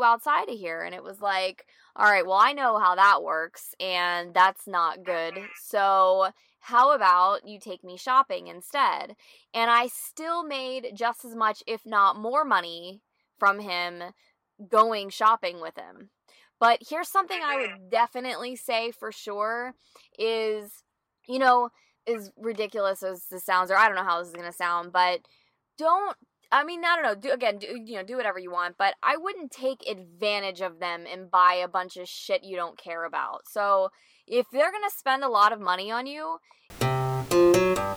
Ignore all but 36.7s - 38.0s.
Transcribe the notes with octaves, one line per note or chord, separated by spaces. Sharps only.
C3
F3
F#3
G2